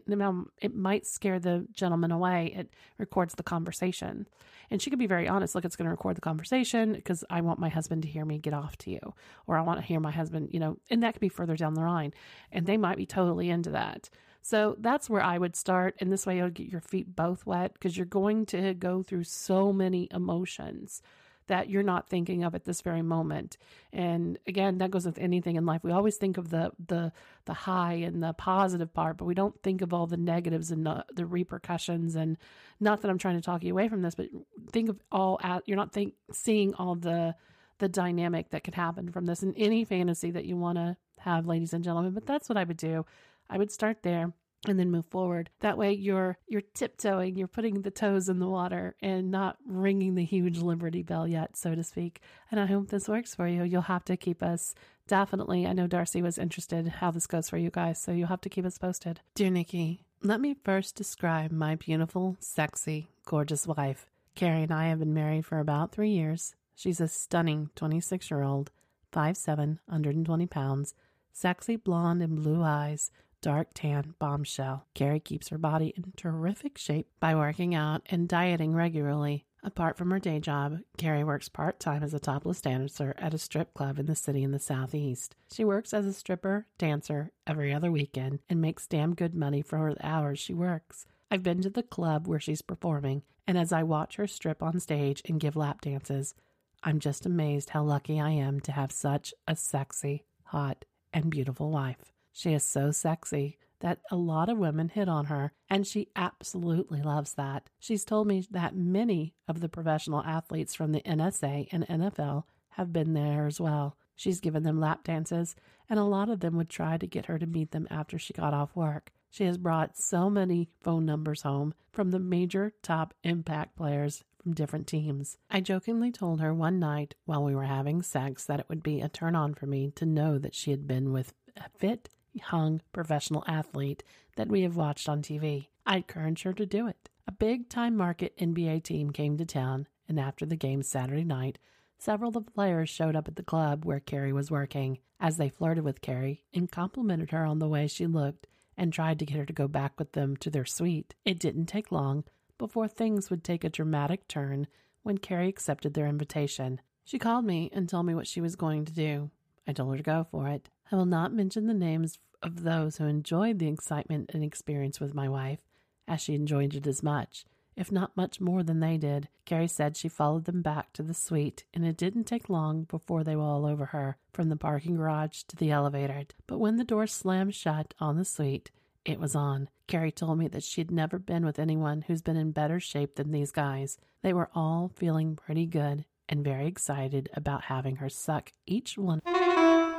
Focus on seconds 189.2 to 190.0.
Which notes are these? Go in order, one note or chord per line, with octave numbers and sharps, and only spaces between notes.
F4
F#4
F4
F#4
E4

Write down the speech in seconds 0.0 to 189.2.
it might scare the gentleman away. It records the conversation. And she could be very honest. Look, it's going to record the conversation because I want my husband to hear me get off to you, or I want to hear my husband, you know, and that could be further down the line. And they might be totally into that. So that's where I would start. And this way you'll get your feet both wet because you're going to go through so many emotions that you're not thinking of at this very moment. And again, that goes with anything in life. We always think of the the the high and the positive part, but we don't think of all the negatives and the, the repercussions. And not that I'm trying to talk you away from this, but think of all you're not think seeing all the the dynamic that could happen from this in any fantasy that you want to have, ladies and gentlemen. But that's what I would do. I would start there and then move forward. That way you're you're tiptoeing, you're putting the toes in the water and not ringing the huge liberty bell yet, so to speak. And I hope this works for you. You'll have to keep us definitely. I know Darcy was interested how this goes for you guys, so you'll have to keep us posted. Dear Nikky, let me first describe my beautiful, sexy, gorgeous wife. Carrie and I have been married for about three years. She's a stunning 26 year old, 5'7, 120 pounds, sexy blonde and blue eyes, dark tan bombshell. Carrie keeps her body in terrific shape by working out and dieting regularly. Apart from her day job, Carrie works part time as a topless dancer at a strip club in the city in the southeast. She works as a stripper, dancer every other weekend and makes damn good money for the hours she works. I've been to the club where she's performing, and as I watch her strip on stage and give lap dances, I'm just amazed how lucky I am to have such a sexy, hot, and beautiful wife. She is so sexy that a lot of women hit on her, and she absolutely loves that. She's told me that many of the professional athletes from the NSA and NFL have been there as well. She's given them lap dances, and a lot of them would try to get her to meet them after she got off work. She has brought so many phone numbers home from the major top impact players from different teams. I jokingly told her one night while we were having sex that it would be a turn on for me to know that she had been with a fit, young professional athlete that we have watched on TV. I encouraged her to do it. A big time market NBA team came to town, and after the game Saturday night, several of the players showed up at the club where Carrie was working. As they flirted with Carrie and complimented her on the way she looked and tried to get her to go back with them to their suite, it didn't take long before things would take a dramatic turn when Carrie accepted their invitation. She called me and told me what she was going to do. I told her to go for it. I will not mention the names of those who enjoyed the excitement and experience with my wife, as she enjoyed it as much, if not much more than they did. Carrie said she followed them back to the suite, and it didn't take long before they were all over her, from the parking garage to the elevator. But when the door slammed shut on the suite, it was on. Carrie told me that she'd never been with anyone who's been in better shape than these guys. They were all feeling pretty good and very excited about having her suck each one